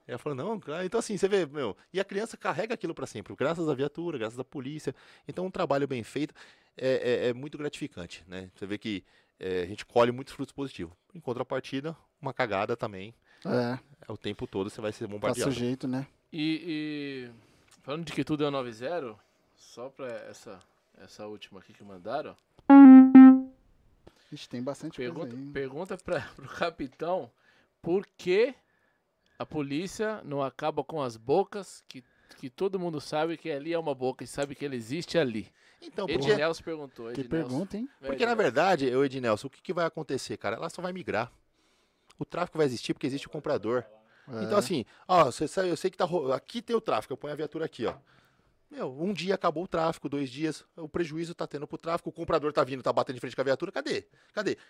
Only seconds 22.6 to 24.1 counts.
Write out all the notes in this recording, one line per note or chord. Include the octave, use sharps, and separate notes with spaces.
C#4
C4
C4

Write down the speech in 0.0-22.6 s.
Ela falou, não, claro. Então assim, você vê, meu, e a criança carrega aquilo pra sempre, graças à viatura, graças à polícia. Então um trabalho bem feito é, é- é muito gratificante, né? Você vê que é, a gente colhe muitos frutos positivos. Em contrapartida, uma cagada também, É, é o tempo todo você vai ser tá bombardeado. sujeito, né? E, e falando de que tudo é 9-0, só pra essa, essa última aqui que mandaram,